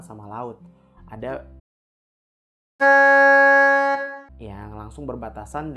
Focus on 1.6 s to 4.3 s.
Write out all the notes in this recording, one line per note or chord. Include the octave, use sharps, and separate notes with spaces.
C#4 C#5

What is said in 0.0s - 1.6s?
sama laut. Ada